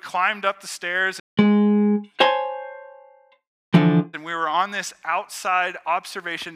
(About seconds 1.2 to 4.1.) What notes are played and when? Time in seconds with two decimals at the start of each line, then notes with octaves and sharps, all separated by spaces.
1.39 G#3
2.20 C5 C#5 G#5 A5 C6
3.74 D3 E3 F3